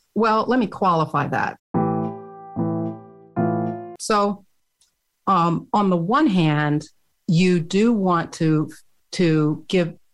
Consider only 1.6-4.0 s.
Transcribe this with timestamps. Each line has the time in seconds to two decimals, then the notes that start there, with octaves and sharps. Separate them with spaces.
1.74 A2 E3 G4
2.56 A2 E3
3.36 A2 E3 F4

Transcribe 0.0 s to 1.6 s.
Well, let me qualify that.